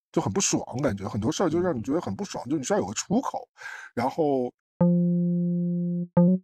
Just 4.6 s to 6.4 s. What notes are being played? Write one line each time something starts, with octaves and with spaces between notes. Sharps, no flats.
F3
F3
F#3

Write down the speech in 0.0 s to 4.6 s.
就很不爽，感觉很多事儿就让你觉得很不爽，就你需要有个出口。然后